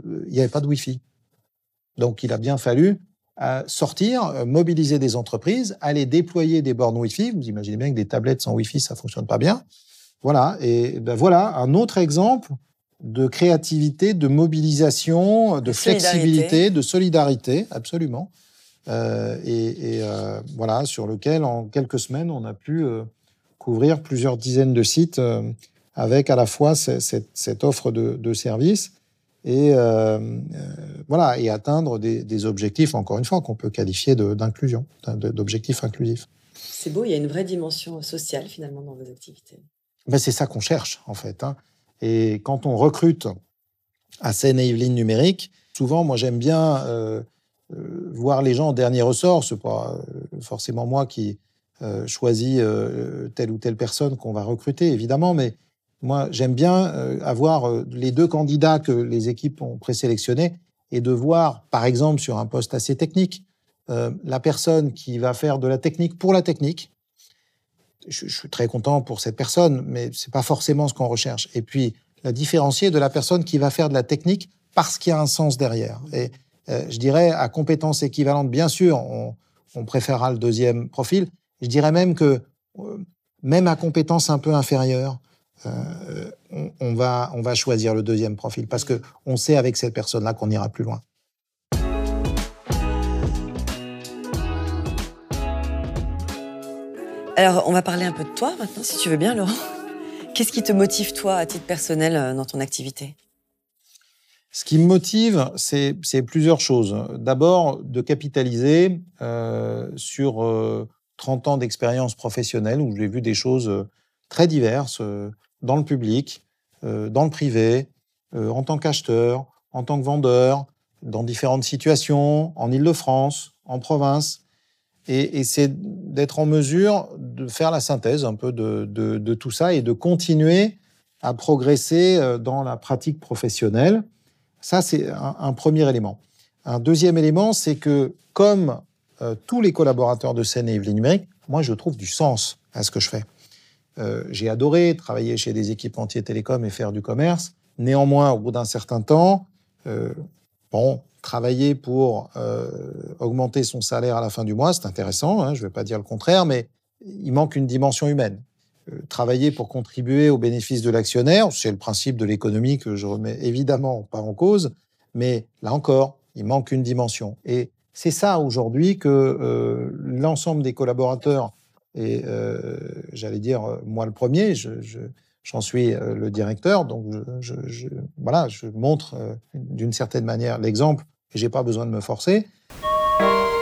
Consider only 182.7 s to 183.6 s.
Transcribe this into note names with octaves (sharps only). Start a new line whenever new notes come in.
D#5 C#6
G3 E4 A#4 C6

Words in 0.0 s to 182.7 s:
il n'y avait pas de Wi-Fi. Donc il a bien fallu sortir, euh, mobiliser des entreprises, aller déployer des bornes Wi-Fi. Vous imaginez bien que des tablettes sans Wi-Fi, ça fonctionne pas bien. Voilà. Et ben voilà un autre exemple de créativité, de mobilisation, de, flexibilité, de solidarité, absolument. Euh, et, euh, voilà, sur lequel, en quelques semaines, on a pu couvrir plusieurs dizaines de sites avec à la fois cette, offre de, de services et euh, euh, voilà et atteindre des, objectifs encore une fois qu'on peut qualifier d'inclusion, d'objectifs inclusifs. C'est beau, il y a une vraie dimension sociale finalement dans vos activités. Ben, c'est ça qu'on cherche en fait. Hein. Et quand on recrute à Seine-et-Yvelines numérique, souvent moi j'aime bien euh, voir les gens en dernier ressort. C'est pas forcément moi qui choisis telle ou telle personne qu'on va recruter évidemment, mais moi, j'aime bien euh, avoir euh, les deux candidats que les équipes ont présélectionnés et de voir, par exemple, sur un poste assez technique, euh, la personne qui va faire de la technique pour la technique. Je, suis très content pour cette personne, mais c'est pas forcément ce qu'on recherche. Et puis, la différencier de la personne qui va faire de la technique parce qu'il y a un sens derrière. Et je dirais, à compétences équivalentes, bien sûr, on, préférera le deuxième profil. Je dirais même que, même à compétences un peu inférieures, euh, on, va, on va choisir le deuxième profil parce que on sait avec cette personne-là qu'on ira plus loin. Alors, on va parler un peu de toi maintenant, si tu veux bien, Laurent. Qu'est-ce qui te motive, toi, à titre personnel, euh, dans ton activité? Ce qui me motive, c'est plusieurs choses. D'abord, de capitaliser euh, sur 30 ans d'expérience professionnelle où j'ai vu des choses très diverses dans le public, euh, dans le privé, euh, en tant qu'acheteur, en tant que vendeur, dans différentes situations, en Ile-de-France, en province. Et, c'est d'être en mesure de faire la synthèse un peu de, tout ça et de continuer à progresser euh, dans la pratique professionnelle. Ça, c'est un, premier élément. Un deuxième élément, c'est que comme tous les collaborateurs de Seine et Yvelines Numérique, moi, je trouve du sens à ce que je fais. Euh, j'ai adoré travailler chez des équipementiers télécoms et faire du commerce. Néanmoins, au bout d'un certain temps, euh, Bon, travailler pour euh, augmenter son salaire à la fin du mois, c'est intéressant, hein, je ne vais pas dire le contraire, mais il manque une dimension humaine. Euh, travailler pour contribuer au bénéfice de l'actionnaire, c'est le principe de l'économie que je remets évidemment pas en cause, mais là encore, il manque une dimension. Et c'est ça aujourd'hui que euh, l'ensemble des collaborateurs, et euh, j'allais dire moi le premier, je, j'en suis euh, le directeur, donc je, je, voilà, je montre euh, d'une certaine manière l'exemple et j'ai pas besoin de me forcer.